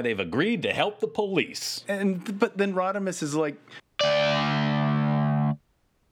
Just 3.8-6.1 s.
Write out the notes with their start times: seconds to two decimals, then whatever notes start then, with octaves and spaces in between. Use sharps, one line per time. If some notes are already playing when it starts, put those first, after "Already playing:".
4.01 D2 D5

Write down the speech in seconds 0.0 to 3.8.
they've agreed to help the police. and but then Rodimus is like